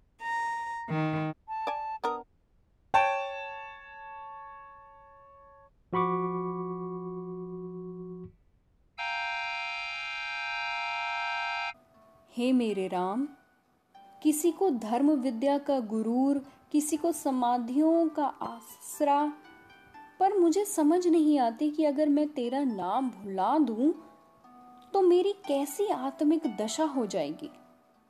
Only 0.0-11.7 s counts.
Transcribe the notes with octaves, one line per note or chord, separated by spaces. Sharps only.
A#5
D#3
A5
D5 G#5
B3 D4 A#4 D#6
C#5 G5 A5
F3 F#4 B5 C#6 D6
F5 G5 G#5 A#5 E6 G6